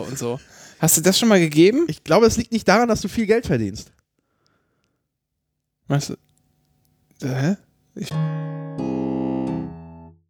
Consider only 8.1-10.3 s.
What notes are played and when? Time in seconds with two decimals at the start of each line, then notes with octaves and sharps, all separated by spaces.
8.11 D#3 C#4
8.78 C2 G#4
9.47 E2 A5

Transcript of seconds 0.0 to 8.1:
und so. Hast du das schon mal gegeben? Ich glaube, es liegt nicht daran, dass du viel Geld verdienst. Weißt du? Hä? Ich